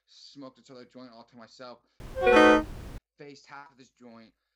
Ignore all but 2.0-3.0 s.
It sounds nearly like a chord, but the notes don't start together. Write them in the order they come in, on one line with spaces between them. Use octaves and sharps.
C5 F#4 B4 A3 D#4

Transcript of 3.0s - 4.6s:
Faced half of this joint.